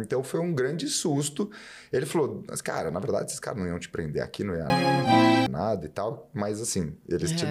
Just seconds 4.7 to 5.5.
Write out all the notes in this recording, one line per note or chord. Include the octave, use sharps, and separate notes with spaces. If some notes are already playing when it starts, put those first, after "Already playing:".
Already playing: C#3 F3 C4 G#5
A#2 F3 C4 E4 G5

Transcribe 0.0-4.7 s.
Então foi um grande susto. Ele falou, mas cara, na verdade esses caras não iam te prender aqui, não ia